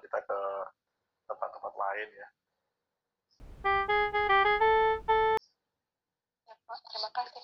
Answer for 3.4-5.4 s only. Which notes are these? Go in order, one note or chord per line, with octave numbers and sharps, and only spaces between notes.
G4
G#4
G#4
G4
G#4
A4
A4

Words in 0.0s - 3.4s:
kita ke tempat-tempat lain ya.